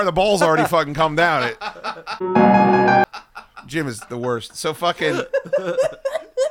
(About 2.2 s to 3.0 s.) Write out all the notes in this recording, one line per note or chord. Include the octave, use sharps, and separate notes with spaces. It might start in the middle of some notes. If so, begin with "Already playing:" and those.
Already playing: F#3
C2 G#5
G#5
B2
G#5
G5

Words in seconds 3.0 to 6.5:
Jim is the worst. So fucking.